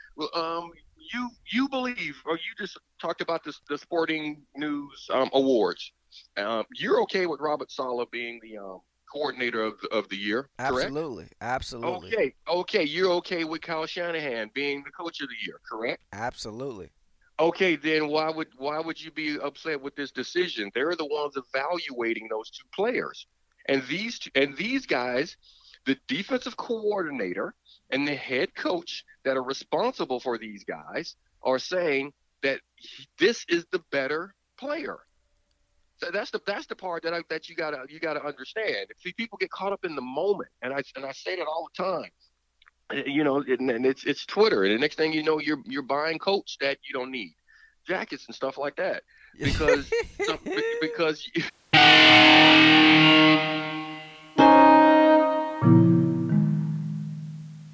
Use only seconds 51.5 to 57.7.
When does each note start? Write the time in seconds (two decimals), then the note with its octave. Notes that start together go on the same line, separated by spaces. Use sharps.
51.74 D#3 F#5
54.38 C#4 D#4 C5 G#5
55.62 A#2 C#3 F3 B3 E4
56.29 D#3 G#3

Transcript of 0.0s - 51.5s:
um, you you believe, or you just talked about this, the sporting news um, awards. Um, you're okay with Robert Saleh being the um, coordinator of the, of the year. Correct? Absolutely, absolutely. Okay, okay. You're okay with Kyle Shanahan being the coach of the year, correct? Absolutely. Okay, then why would why would you be upset with this decision? They're the ones evaluating those two players, and these two, and these guys, the defensive coordinator and the head coach that are responsible for these guys, are saying that this is the better player. So that's the that's the part that I, that you gotta you gotta understand. See, people get caught up in the moment, and I and I say that all the time. Eh, you know, and, and it's it's Twitter, and the next thing you know, you're you're buying coats that you don't need, jackets and stuff like that, because some, because